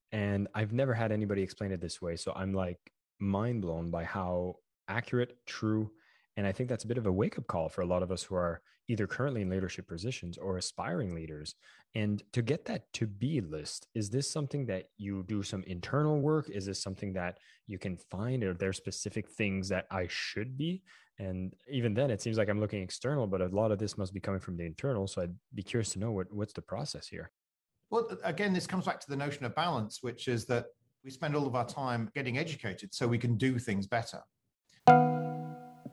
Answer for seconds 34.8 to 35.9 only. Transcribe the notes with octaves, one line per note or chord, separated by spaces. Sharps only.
D#3 B3 F5 F#5